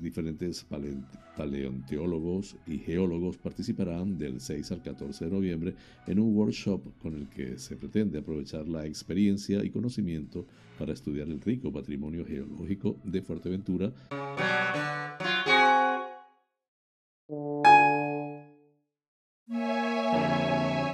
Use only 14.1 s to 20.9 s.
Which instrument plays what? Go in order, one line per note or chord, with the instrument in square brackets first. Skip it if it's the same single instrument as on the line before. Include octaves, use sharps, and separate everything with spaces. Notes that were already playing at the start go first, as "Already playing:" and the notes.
[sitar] C#3
B2 F#3 G3
D3 B4
F#3 F4
C4 F#4 G#4
[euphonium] D3
[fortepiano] G#5
[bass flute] A#3 [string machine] C#5 E5 G#5
[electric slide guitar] F2 D3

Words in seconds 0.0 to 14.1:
diferentes paleontólogos y geólogos participarán del 6 al 14 de noviembre en un workshop con el que se pretende aprovechar la experiencia y conocimiento para estudiar el rico patrimonio geológico de Fuerteventura